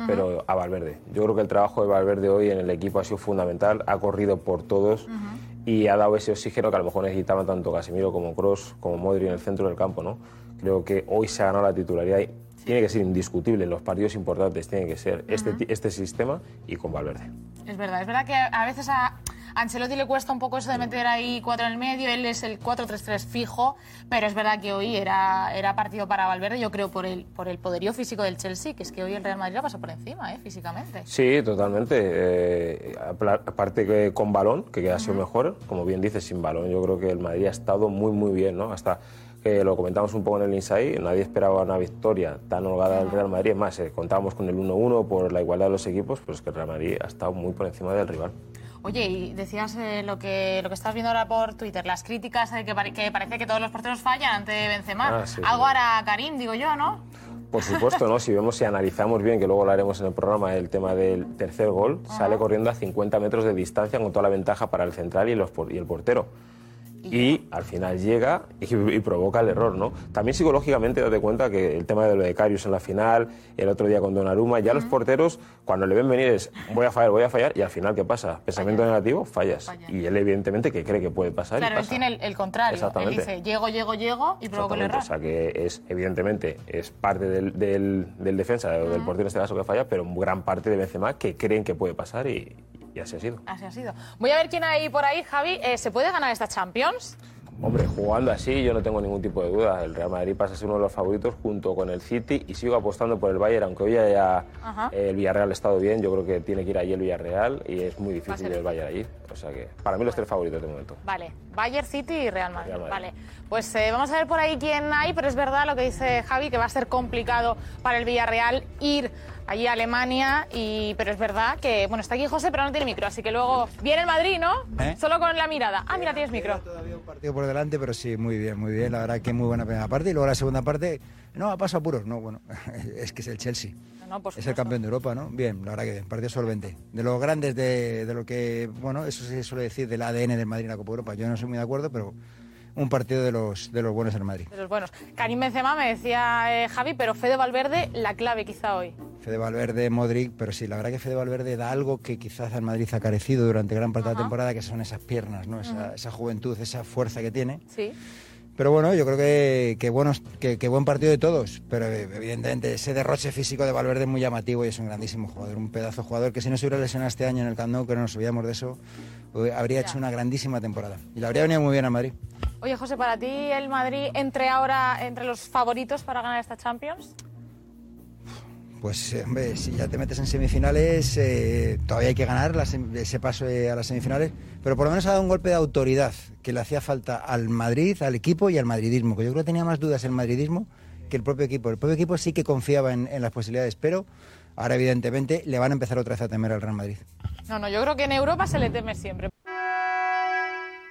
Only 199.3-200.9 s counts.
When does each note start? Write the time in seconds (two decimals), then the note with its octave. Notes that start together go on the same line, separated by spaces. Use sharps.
199.47 E4 F#4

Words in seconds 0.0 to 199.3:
pero a Valverde. Yo creo que el trabajo de Valverde hoy en el equipo ha sido fundamental, ha corrido por todos y ha dado ese oxígeno que a lo mejor necesitaban tanto Casemiro como Cross como Modri en el centro del campo. ¿no? Creo que hoy se ha ganado la titularidad tiene que ser indiscutible en los partidos importantes, tiene que ser este, ti- este sistema y con Valverde. Es verdad, es verdad que a veces a Ancelotti le cuesta un poco eso de meter ahí cuatro en el medio, él es el 4-3-3 fijo, pero es verdad que hoy era, era partido para Valverde, yo creo por el, por el poderío físico del Chelsea, que es que hoy el Real Madrid la pasó por encima, ¿eh? físicamente. Sí, totalmente. Eh, aparte que con balón, que ha sido mejor, como bien dices, sin balón, yo creo que el Madrid ha estado muy, muy bien, ¿no? Hasta lo comentamos un poco en el Inside, nadie esperaba una victoria tan holgada del Real Madrid. Es más, eh, contábamos con el 1-1 por la igualdad de los equipos, pero es que el Real Madrid ha estado muy por encima del rival. Oye, y decías eh, lo que lo que estás viendo ahora por Twitter, las críticas de que, pare- que parece que todos los porteros fallan ante Benzema. Ah, sí, Algo sí. hará Karim, digo yo, ¿no? Por supuesto, ¿no? Si vemos y analizamos bien, que luego lo haremos en el programa, el tema del tercer gol, sale corriendo a 50 metros de distancia con toda la ventaja para el central y, los por- y el portero. Y al final llega y, y provoca el error, ¿no? También psicológicamente date cuenta que el tema de lo de en la final, el otro día con Donnarumma, ya los porteros cuando le ven venir es voy a fallar, voy a fallar y al final ¿qué pasa? Pensamiento negativo, fallas. Y él evidentemente que cree que puede pasar y Claro, él tiene el, el contrario. Él Exactamente. dice, llego, llego, llego y provoco el error. O sea que es, evidentemente, es parte del, del, del defensa, o del portero en este caso que falla, pero gran parte de Benzema que creen que puede pasar y, y así ha sido. Así ha sido. Voy a ver quién hay por ahí, Javi. Eh, ¿Se puede ganar esta Champions? Hombre, jugando así yo no tengo ningún tipo de duda. El Real Madrid pasa a ser uno de los favoritos junto con el City y sigo apostando por el Bayern, aunque hoy haya Ajá. el Villarreal ha estado bien, yo creo que tiene que ir allí el Villarreal y es muy difícil el Bayern allí. O sea que para mí los tres favoritos de momento. Vale, Bayern City y Real Madrid. Real Madrid. Vale, pues eh, vamos a ver por ahí quién hay, pero es verdad lo que dice Javi, que va a ser complicado para el Villarreal ir allí a Alemania, y, pero es verdad que, bueno, está aquí José, pero no tiene micro, así que luego viene el Madrid, ¿no? ¿Eh? Solo con la mirada. Ah, mira, tienes micro. partido por delante, pero sí, muy bien, muy bien. La verdad que muy buena primera parte. Y luego la segunda parte, no, ha pasado apuros. No, bueno, es que es el Chelsea. No, por Es el campeón de Europa, ¿no? Bien, la verdad que bien. Partido solvente. De los grandes de, de lo que, bueno, eso se suele decir del ADN del Madrid en la Copa Europa. Yo no soy muy de acuerdo, pero un partido de los, de los buenos en Madrid. De los buenos. Karim Benzema me decía eh, Javi, pero Fede Valverde, la clave quizá hoy. Fede Valverde, Modric, pero sí, la verdad que Fede Valverde da algo que quizás al Madrid ha carecido durante gran parte de la temporada, que son esas piernas, ¿no? Esa, esa juventud, esa fuerza que tiene. Sí. Pero bueno, yo creo que, que, buenos, que, que buen partido de todos. Pero eh, evidentemente ese derroche físico de Valverde es muy llamativo y es un grandísimo jugador, un pedazo de jugador que si no se hubiera lesionado este año en el Camp Nou, que no nos olvidamos de eso, eh, habría hecho una grandísima temporada. Y le habría venido muy bien a Madrid. Oye, José, para ti el Madrid entre ahora entre los favoritos para ganar esta Champions. Pues, eh, hombre, si ya te metes en semifinales, eh, todavía hay que ganar ese paso eh, a las semifinales, pero por lo menos ha dado un golpe de autoridad que le hacía falta al Madrid, al equipo y al madridismo, que yo creo que tenía más dudas el madridismo que el propio equipo. El propio equipo sí que confiaba en, en las posibilidades, pero ahora evidentemente le van a empezar otra vez a temer al Real Madrid. No, no, yo creo que en Europa se le teme siempre.